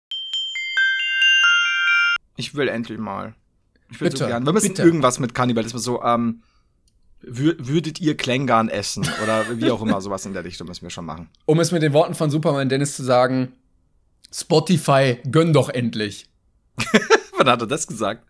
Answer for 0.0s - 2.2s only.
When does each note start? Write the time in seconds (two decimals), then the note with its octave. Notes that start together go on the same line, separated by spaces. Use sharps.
0.11 G7
0.33 G7
0.55 C7
0.77 G6
0.99 F7
1.22 F7
1.44 F6
1.65 D7
1.87 D7